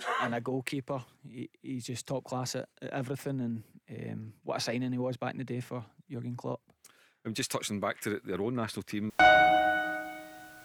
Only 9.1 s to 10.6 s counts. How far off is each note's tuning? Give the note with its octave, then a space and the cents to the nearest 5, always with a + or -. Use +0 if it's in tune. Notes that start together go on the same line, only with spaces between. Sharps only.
D#4 +0 F#5 +0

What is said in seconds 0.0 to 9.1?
and a goalkeeper. He, he's just top class at, at everything, and um, what a signing he was back in the day for Jurgen Klopp. I'm just touching back to their own national team.